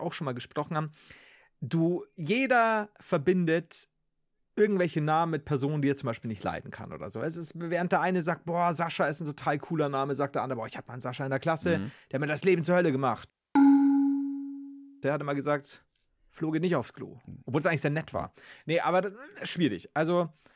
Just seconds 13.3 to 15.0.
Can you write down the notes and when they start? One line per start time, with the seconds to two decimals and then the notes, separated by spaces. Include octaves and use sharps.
13.55 C#4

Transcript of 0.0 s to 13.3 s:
auch schon mal gesprochen haben. Du, jeder verbindet irgendwelche Namen mit Personen, die er zum Beispiel nicht leiden kann oder so. Es ist, während der eine sagt, boah, Sascha ist ein total cooler Name, sagt der andere, boah, ich habe mal einen Sascha in der Klasse, der hat mir das Leben zur Hölle gemacht.